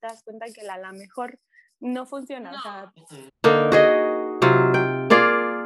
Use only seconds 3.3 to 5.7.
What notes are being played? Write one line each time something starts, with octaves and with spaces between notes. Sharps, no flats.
D3 A#3 D#4
F#4 G#4 D#5
C3 F#3 F4
G5
A#3 F4 G#4 D5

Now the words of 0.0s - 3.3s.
te das cuenta que a lo mejor no funciona, No. o sea,